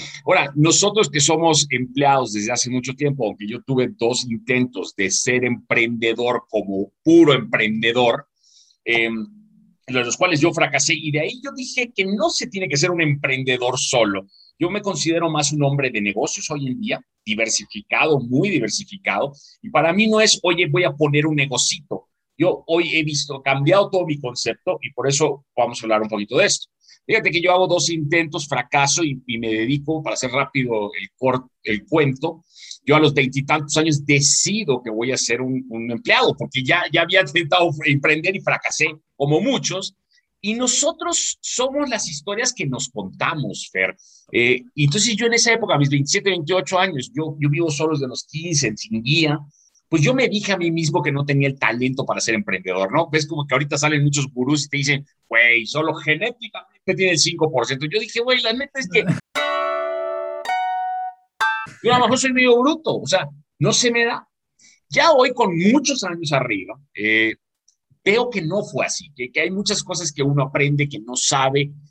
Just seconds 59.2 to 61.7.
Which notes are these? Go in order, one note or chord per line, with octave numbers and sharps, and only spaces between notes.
D4 F#4 D5 E5
F#5 A#5
A5 D6 E6 G6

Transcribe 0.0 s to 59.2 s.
Ahora, nosotros que somos empleados desde hace mucho tiempo, aunque yo tuve dos intentos de ser emprendedor como puro emprendedor, eh, en los cuales yo fracasé y de ahí yo dije que no se tiene que ser un emprendedor solo. Yo me considero más un hombre de negocios hoy en día, diversificado, muy diversificado, y para mí no es, oye, voy a poner un negocito. Yo hoy he visto, cambiado todo mi concepto y por eso vamos a hablar un poquito de esto. Fíjate que yo hago dos intentos, fracaso y, me dedico, para hacer rápido el, el cuento, yo a los veintitantos años decido que voy a ser un, un, empleado, porque ya, ya había intentado emprender y fracasé, como muchos, y nosotros somos las historias que nos contamos, Fer. Eh, entonces yo en esa época, a mis 27, 28 años, yo, yo vivo solo desde los 15, sin guía, pues yo me dije a mí mismo que no tenía el talento para ser emprendedor, ¿no? Ves como que ahorita salen muchos gurús y te dicen, güey, solo genéticamente tiene el 5%. Yo dije, güey, la neta es que